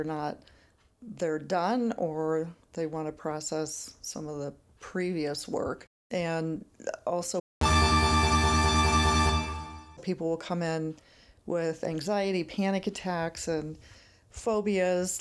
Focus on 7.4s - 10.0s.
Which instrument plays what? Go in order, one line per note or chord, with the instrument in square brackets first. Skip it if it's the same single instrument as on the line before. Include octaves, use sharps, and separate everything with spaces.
[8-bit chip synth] D#2 A5 D6